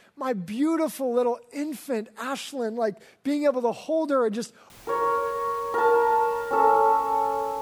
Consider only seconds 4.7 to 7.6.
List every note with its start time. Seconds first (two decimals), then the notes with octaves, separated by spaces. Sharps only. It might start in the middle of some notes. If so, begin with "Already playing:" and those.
4.87 A#4 C#5
5.74 A#4 A5
6.51 C#4 A4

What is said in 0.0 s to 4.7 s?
my beautiful little infant, Ashlyn, like being able to hold her and just